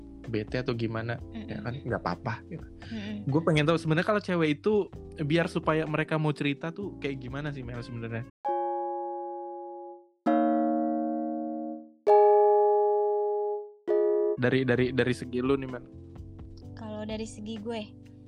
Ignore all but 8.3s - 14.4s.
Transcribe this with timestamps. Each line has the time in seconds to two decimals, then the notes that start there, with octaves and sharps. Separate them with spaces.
8.45 F4 C#5 G#5
10.26 A#3 D#4 C#5 F5
12.07 G#4 D#5 G#5
13.88 F4 G#4 D#5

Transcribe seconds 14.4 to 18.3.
Dari dari dari segi lu nih Mel. Kalau dari segi gue